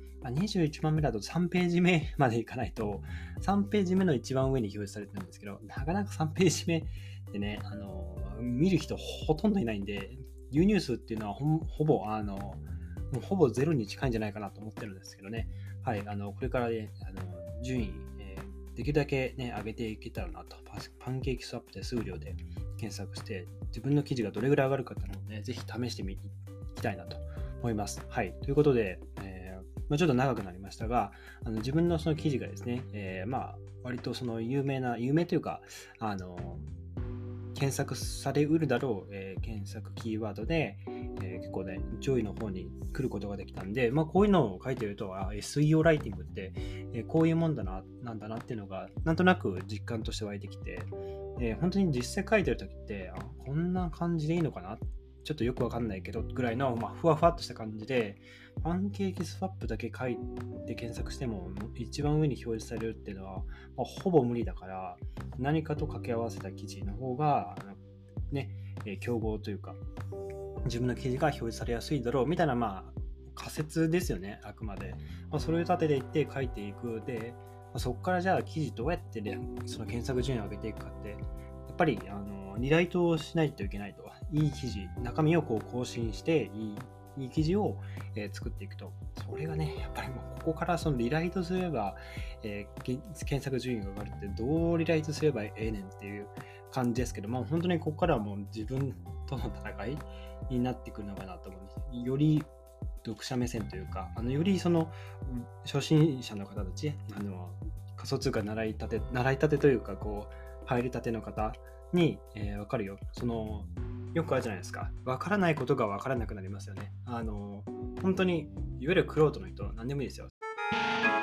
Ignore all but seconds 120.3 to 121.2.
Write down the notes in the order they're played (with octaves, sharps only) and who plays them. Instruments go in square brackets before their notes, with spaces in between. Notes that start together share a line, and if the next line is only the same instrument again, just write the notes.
[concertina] A4
G#4 A#4 D#6
[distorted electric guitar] A#3 A4
[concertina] C#4 E4 G#4 [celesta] G#6 D#7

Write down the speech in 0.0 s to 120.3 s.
まあ、21番目だと3ページ目までいかないと、3ページ目の一番上に表示されてるんですけど、なかなか3ページ目 でね、あの、見る人ほとんどいないんで、輸入数っていうのはほぼ、あの、もうほぼゼロに近いんじゃないかなと思ってるんですけどね。はい、あの、これからね、あの順位、えー、できるだけね、上げていけたらなと。パンケーキスワップ手数料で検索して、自分の記事がどれぐらい上がるかっていうのをね、ぜひ試してみいきたいなと思います。はい、ということで、えー、まあ、ちょっと長くなりましたが、あの自分のその記事がですね、えー、まあ、割とその有名な、有名というか、あの、検索されうるだろう、えー、検索キーワードで、えー、結構ね、上位の方に来ることができたんで、まあ、こういうのを書いてると、あ SEO ライティングって、えー、こういうもんだな、なんだなっていうのが、なんとなく実感として湧いてきて、え本当に実際書いてる時って、あ、こんな感じでいいのかなっちょっとよくわかんないけど、ぐらいの、まあ、ふわふわっとした感じで、パンケーキスワップだけ書いて検索しても、一番上に表示されるっていうのは、まあ、ほぼ無理だから、何かと掛け合わせた記事の方が、ね、えー、競合というか、自分の記事が表示されやすいだろうみたいな、まあ、仮説ですよね、あくまで。まあ、それを立てていって書いていく。で、まあ、そこからじゃあ記事どうやって、ね、その検索順位を上げていくかって、やっぱり、あの、リライトをしないといけないと。いい記事、中身をこう更新して、いいいい記事を、えー、作っていくと。それがね、やっぱりもうここからそのリライトすれば、えー、検索順位が上がるって、どうリライトすればええねんっていう感じですけども、本当にここからはもう自分との戦いになってくるのかなと思うんです。より読者目線というか、あのよりその初心者の方たち、あの仮想通貨習いたて、習いたてというか、こう、入りたての方に、えー、わかるよ。そのよくあるじゃないですか。わからないことがわからなくなりますよね。あの、本当に、いわゆるクロートの人、何でもいいですよ。